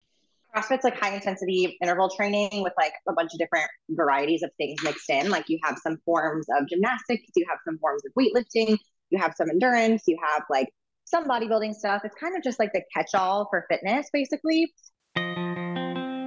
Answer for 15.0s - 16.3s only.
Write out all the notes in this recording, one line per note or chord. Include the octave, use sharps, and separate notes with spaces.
F3 D#5
F3
F3
C4
C4